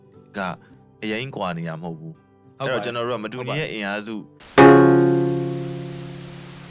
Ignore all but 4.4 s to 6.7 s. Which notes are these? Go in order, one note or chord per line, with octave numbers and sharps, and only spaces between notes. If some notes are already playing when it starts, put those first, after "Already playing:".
C#3 F3 F#4